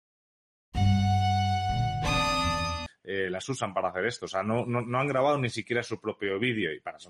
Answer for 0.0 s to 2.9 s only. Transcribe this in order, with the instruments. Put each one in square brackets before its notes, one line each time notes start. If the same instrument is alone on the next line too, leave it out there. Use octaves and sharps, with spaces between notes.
[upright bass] G2 G3 [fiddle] F#5
[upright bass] A#2 D3
[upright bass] E3 C4 [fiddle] D4 D#6
[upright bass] E2